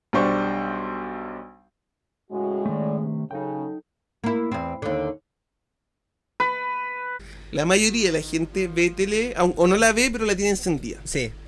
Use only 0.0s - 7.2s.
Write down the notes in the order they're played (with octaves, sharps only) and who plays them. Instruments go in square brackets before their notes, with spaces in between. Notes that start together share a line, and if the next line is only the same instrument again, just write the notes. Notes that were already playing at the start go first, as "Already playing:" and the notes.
[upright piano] B1 G3 D4 C5 C#6
[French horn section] A2 C#3 G#3 [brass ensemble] F#4
[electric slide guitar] D#3 A3 [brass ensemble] D5
[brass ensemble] G2 C3
[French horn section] C#3 [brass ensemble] F#3 A4 [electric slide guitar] D#4 G5
[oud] A#3 E4
E2 C4
D#2 D3
[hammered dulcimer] B4